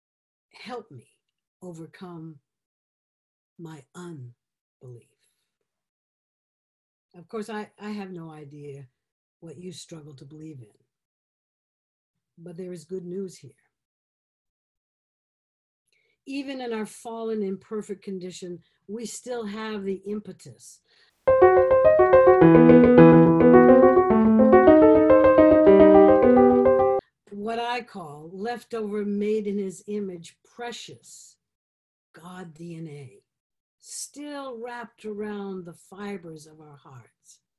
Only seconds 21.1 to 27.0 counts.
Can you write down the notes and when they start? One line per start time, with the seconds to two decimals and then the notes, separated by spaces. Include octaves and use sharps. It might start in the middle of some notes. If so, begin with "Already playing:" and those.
21.27 C5
21.42 F#4
21.57 C5
21.71 C5
21.85 D#5
21.99 F#4
22.13 C5
22.27 F#4
22.41 E3
22.55 B3
22.69 B3
22.84 B3
22.98 E3
23.12 E3
23.26 E3
23.40 B3
23.53 F#4
23.68 C4
23.82 F#4
23.96 F#4
24.10 A3
24.25 A3
24.39 C4
24.52 F#4
24.67 D#4
24.82 A4
24.95 D#4
25.10 C5
25.24 C5
25.38 D#4
25.51 D#4
25.66 G3
25.80 D#4
25.94 G4
26.08 C5
26.23 B3
26.36 G4
26.50 G4
26.65 C5
26.79 G4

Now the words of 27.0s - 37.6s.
what I call leftover made in his image, precious God DNA, still wrapped around the fibers of our hearts